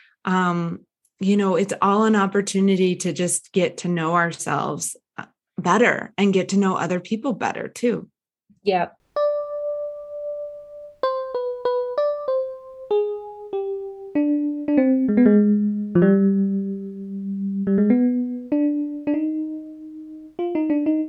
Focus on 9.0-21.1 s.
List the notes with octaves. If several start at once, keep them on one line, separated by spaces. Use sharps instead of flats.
D5
C5
B4
B4
D5
C5
G#4
G4
D4
D4
C4
G#3
B3
G#3
F3
G3
G3
G#3
B3
D4
D4
D#4
F4
D#4
D4
D#4